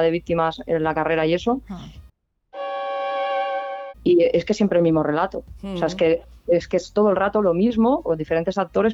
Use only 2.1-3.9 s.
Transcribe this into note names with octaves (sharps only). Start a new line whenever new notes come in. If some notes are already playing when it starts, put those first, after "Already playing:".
C#5 G5